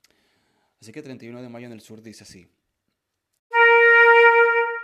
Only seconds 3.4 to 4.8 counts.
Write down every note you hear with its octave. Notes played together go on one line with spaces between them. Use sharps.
A#4